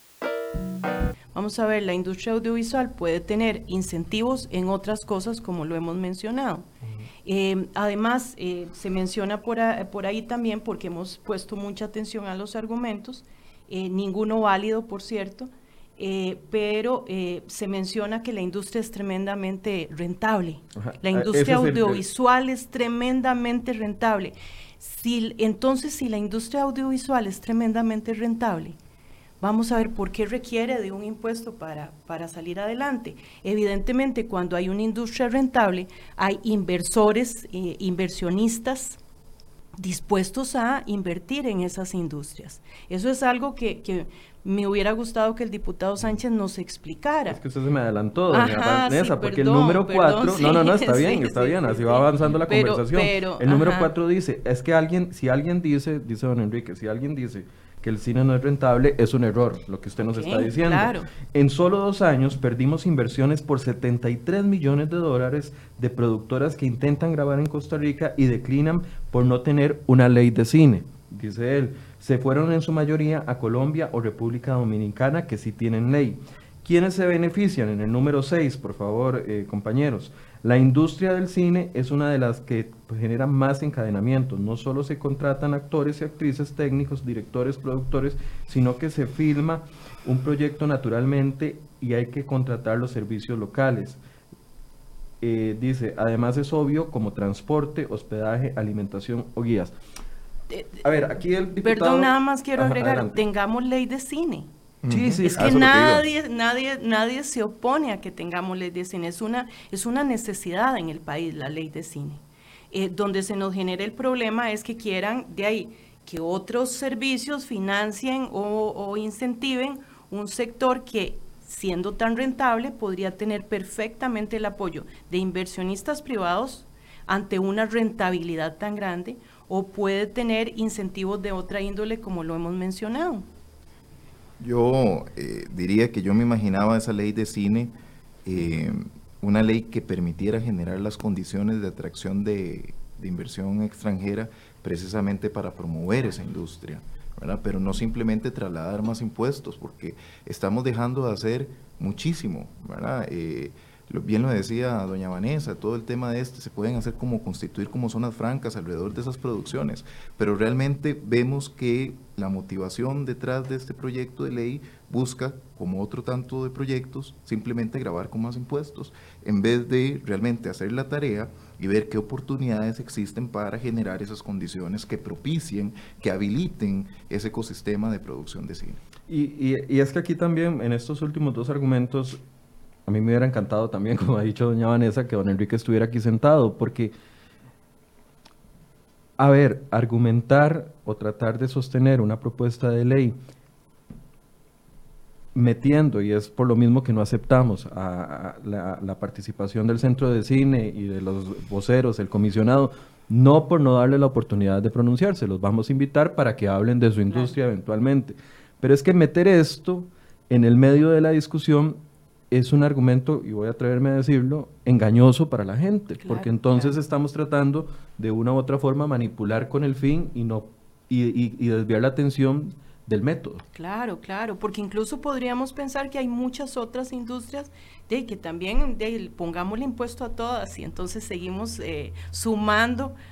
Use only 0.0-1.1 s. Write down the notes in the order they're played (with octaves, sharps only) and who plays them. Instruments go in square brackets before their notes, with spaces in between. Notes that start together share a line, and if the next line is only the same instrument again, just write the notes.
[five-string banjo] E4 A#4 D5
[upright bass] C3 F#3
[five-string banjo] D#3 B3 D5
[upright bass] D2 C#3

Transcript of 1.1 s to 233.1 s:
Vamos a ver, la industria audiovisual puede tener incentivos en otras cosas como lo hemos mencionado. Eh, además, eh, se menciona por, ahí también, porque hemos puesto mucha atención a los argumentos, eh, ninguno válido, por cierto, pero se menciona que la industria es tremendamente rentable. La industria audiovisual es, tremendamente rentable. Si, entonces, si la industria audiovisual es tremendamente rentable, Vamos a ver por qué requiere de un impuesto para, para salir adelante. Evidentemente, cuando hay una industria rentable, hay inversores, eh, inversionistas dispuestos a invertir en esas industrias. Eso es algo que, me hubiera gustado que el diputado Sánchez nos explicara. Es que usted se me adelantó, doña Vanessa, porque el número 4, no, no, no, está bien, está bien, así va avanzando la conversación. el número 4 dice, es que alguien, si alguien dice, dice don Enrique, si alguien dice que el cine no es rentable, es un error, lo que usted nos está diciendo. En solo dos años perdimos inversiones por 73 millones de dólares de productoras que intentan grabar en Costa Rica y declinan por no tener una ley de cine, dice él. Se fueron en su mayoría a Colombia o República Dominicana que sí tienen ley. ¿Quiénes se benefician? En el número 6, por favor, eh, compañeros. La industria del cine es una de las que pues, genera más encadenamientos. No solo se contratan actores y actrices, técnicos, directores, productores, sino que se filma un proyecto naturalmente y hay que contratar los servicios locales. Eh, dice, además es obvio como transporte, hospedaje, alimentación o guías. Eh, a ver, aquí el diputado... Perdón, nada más quiero agregar, tengamos ley de cine. Sí, sí, es que nadie, nadie, nadie se opone a que tengamos ley de cine. Es una, es una necesidad en el país la ley de cine. Eh, donde se nos genera el problema es que quieran de ahí que otros servicios financien o, o incentiven un sector que siendo tan rentable podría tener perfectamente el apoyo de inversionistas privados ante una rentabilidad tan grande o puede tener incentivos de otra índole como lo hemos mencionado. Yo eh, diría que yo me imaginaba esa ley de cine, eh, una ley que permitiera generar las condiciones de atracción de, inversión extranjera precisamente para promover esa industria, ¿verdad? pero no simplemente trasladar más impuestos, porque estamos dejando de hacer muchísimo. ¿verdad? Eh, bien lo decía doña Vanessa, todo el tema de este se pueden hacer como constituir como zonas francas alrededor de esas producciones, pero realmente vemos que la motivación detrás de este proyecto de ley busca, como otro tanto de proyectos, simplemente grabar con más impuestos, en vez de realmente hacer la tarea y ver qué oportunidades existen para generar esas condiciones que propicien, que habiliten ese ecosistema de producción de cine. Y, y es que aquí también, en estos últimos dos argumentos, a mí me hubiera encantado también, como ha dicho doña Vanessa, que don Enrique estuviera aquí sentado, porque, a ver, argumentar o tratar de sostener una propuesta de ley metiendo, y es por lo mismo que no aceptamos a, la, participación del centro de cine y de los voceros, el comisionado, no por no darle la oportunidad de pronunciarse, los vamos a invitar para que hablen de su industria eventualmente. Pero es que meter esto en el medio de la discusión es un argumento, y voy a atreverme a decirlo, engañoso para la gente, porque entonces estamos tratando de una u otra forma manipular con el fin y no y, desviar la atención del método. Claro, claro, porque incluso podríamos pensar que hay muchas otras industrias de que también de, pongamos el impuesto a todas y entonces seguimos eh, sumando